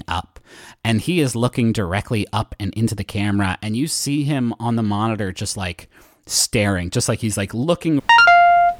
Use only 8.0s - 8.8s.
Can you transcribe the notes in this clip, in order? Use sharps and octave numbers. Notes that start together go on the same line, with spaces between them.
A#5
F6
F5